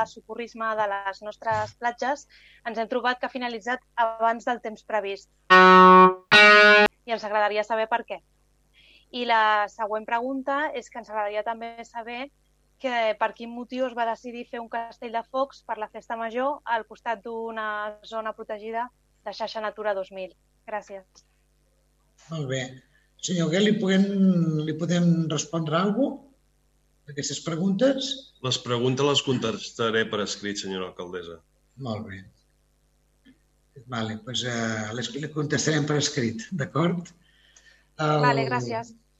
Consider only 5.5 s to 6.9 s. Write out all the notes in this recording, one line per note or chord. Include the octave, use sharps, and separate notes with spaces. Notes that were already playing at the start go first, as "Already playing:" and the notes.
Already playing: F#3
G#3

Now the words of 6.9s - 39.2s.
i ens agradaria saber per què. I la següent pregunta és que ens agradaria també saber que per quin motiu es va decidir fer un castell de focs per la festa major al costat d'una zona protegida de xarxa Natura 2000. Gràcies. Molt bé. Senyor Guel, li podem, li podem respondre alguna cosa d'aquestes preguntes? Les preguntes les contestaré per escrit, senyora alcaldessa. Molt bé. Vale, doncs eh, les, les contestarem per escrit, d'acord? El- Vale, gràcies.